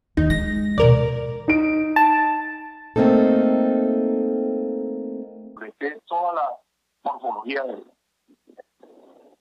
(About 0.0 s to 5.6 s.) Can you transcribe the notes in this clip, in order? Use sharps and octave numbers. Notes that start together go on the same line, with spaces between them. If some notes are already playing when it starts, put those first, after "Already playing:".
D#2 D#4
G#3 A#6
D#2 B2 A#4 D5
D#4 D7
A5
A3 A#3 C4 D#4 A4